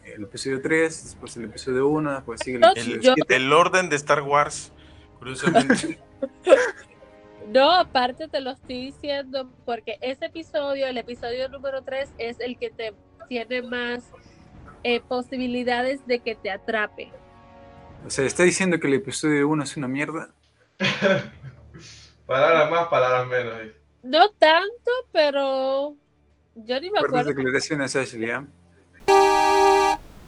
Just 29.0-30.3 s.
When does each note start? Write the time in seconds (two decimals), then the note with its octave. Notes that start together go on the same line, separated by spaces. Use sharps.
29.08 D#4 G4 G#5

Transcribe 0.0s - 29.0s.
El episodio 3, después el episodio 1, después sigue el episodio el, el orden de Star Wars, curiosamente. No, aparte te lo estoy diciendo porque ese episodio, el episodio número 3, es el que te tiene más eh, posibilidades de que te atrape. O sea, ¿está diciendo que el episodio 1 es una mierda? palabras más, palabras menos. No tanto, pero yo ni me acuerdo. Fuertes declaraciones, Ashley, ¿eh?